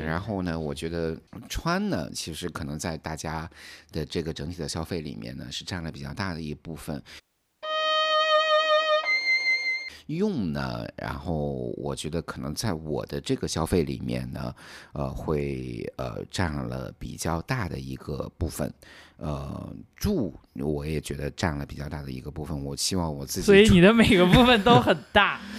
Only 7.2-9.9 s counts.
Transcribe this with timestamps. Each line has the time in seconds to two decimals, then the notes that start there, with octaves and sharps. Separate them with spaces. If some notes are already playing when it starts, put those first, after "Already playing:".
7.68 D#5
9.07 C7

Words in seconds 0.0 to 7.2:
然后呢，我觉得穿呢，其实可能在大家的这个整体的消费里面呢，是占了比较大的一部分。